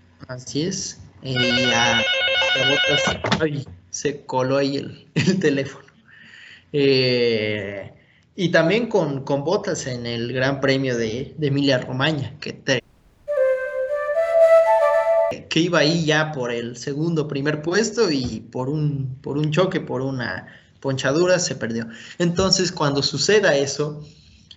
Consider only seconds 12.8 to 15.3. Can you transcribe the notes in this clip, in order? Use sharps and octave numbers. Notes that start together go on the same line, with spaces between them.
D5
C5
D5
E5
E5
A5
D5
E5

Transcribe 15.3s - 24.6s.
que, iba ahí ya por el segundo, primer puesto y por un, por un choque, por una ponchadura, se perdió. Entonces, cuando suceda eso,